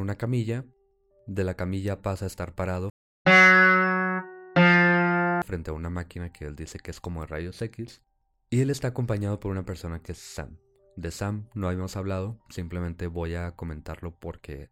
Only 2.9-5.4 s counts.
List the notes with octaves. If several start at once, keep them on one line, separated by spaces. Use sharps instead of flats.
F#3
F3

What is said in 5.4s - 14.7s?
frente a una máquina que él dice que es como de rayos X. Y él está acompañado por una persona que es Sam. De Sam no habíamos hablado, simplemente voy a comentarlo porque